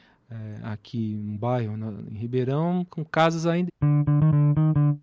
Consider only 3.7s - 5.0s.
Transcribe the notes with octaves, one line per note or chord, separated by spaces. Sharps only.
D3
D3
D#3
D3
D#3
D3